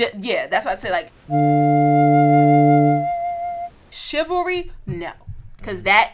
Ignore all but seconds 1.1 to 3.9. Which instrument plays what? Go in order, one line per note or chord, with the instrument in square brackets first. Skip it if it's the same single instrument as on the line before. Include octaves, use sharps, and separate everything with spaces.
[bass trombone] D3 [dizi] F5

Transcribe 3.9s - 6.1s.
chivalry. No, because that